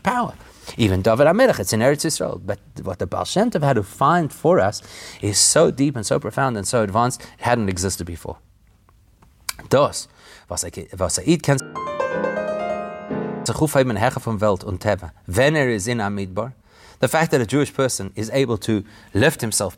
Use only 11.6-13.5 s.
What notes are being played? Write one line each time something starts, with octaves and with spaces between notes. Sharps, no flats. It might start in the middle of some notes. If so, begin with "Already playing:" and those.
Already playing: D#3 B3 F6
C6
D5
C5
F3 G#3 D4 B4
C5
D#5
D#5
F5
D#5
D3 F3 G#3 B3 D4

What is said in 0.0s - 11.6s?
power. Even David HaMelech, it's in Eretz Yisrael. But what the Baal Shem Tov had to find for us is so deep and so profound and so advanced, it hadn't existed before. Dos, was er kennt